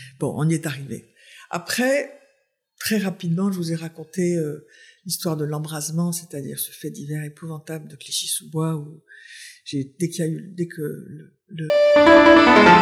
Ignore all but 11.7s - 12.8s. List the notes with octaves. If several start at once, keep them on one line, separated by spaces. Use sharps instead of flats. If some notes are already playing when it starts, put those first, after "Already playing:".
Already playing: D5
D4
E4
D4
E4
D4 A4
B3
G#3
F3